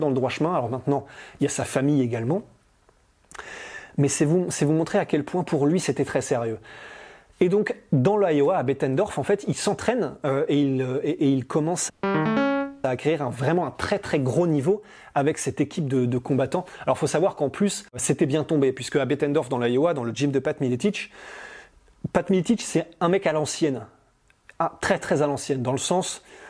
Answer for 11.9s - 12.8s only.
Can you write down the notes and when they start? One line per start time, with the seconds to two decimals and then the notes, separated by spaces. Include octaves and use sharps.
12.03 G3
12.14 D#3
12.25 A3
12.37 C#4